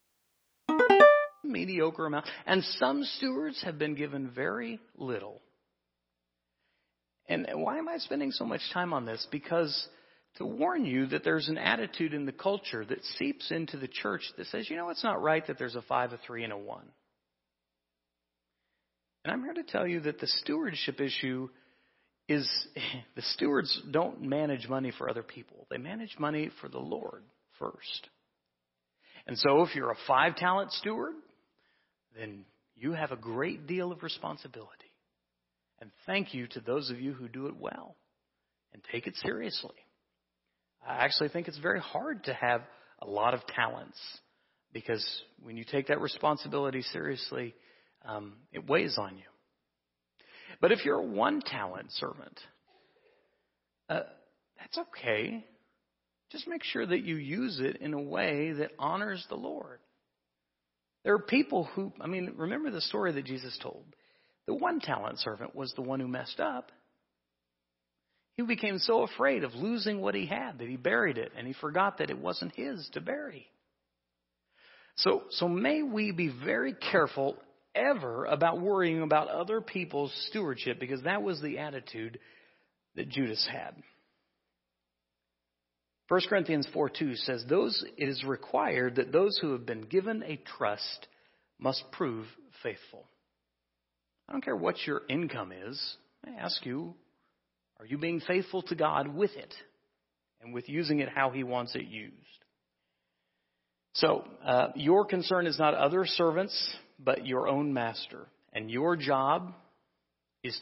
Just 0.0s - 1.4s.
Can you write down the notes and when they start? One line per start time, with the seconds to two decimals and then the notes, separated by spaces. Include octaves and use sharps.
0.69 D#4
0.79 B4
0.90 G4
1.00 D5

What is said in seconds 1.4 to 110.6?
mediocre amount. And some stewards have been given very little. And why am I spending so much time on this? Because to warn you that there's an attitude in the culture that seeps into the church that says, you know, it's not right that there's a five, a three, and a one. And I'm here to tell you that the stewardship issue is the stewards don't manage money for other people. They manage money for the Lord first. And so if you're a five talent steward, then you have a great deal of responsibility. And thank you to those of you who do it well and take it seriously. I actually think it's very hard to have a lot of talents because when you take that responsibility seriously, um, it weighs on you. But if you're a one talent servant, uh, that's okay. Just make sure that you use it in a way that honors the Lord. There are people who, I mean, remember the story that Jesus told. The one talent servant was the one who messed up. He became so afraid of losing what he had that he buried it and he forgot that it wasn't his to bury. So, so may we be very careful ever about worrying about other people's stewardship because that was the attitude that Judas had. 1 Corinthians 4 2 says, those, it is required that those who have been given a trust must prove faithful. I don't care what your income is. I ask you, are you being faithful to God with it and with using it how He wants it used? So, uh, your concern is not other servants, but your own master. And your job is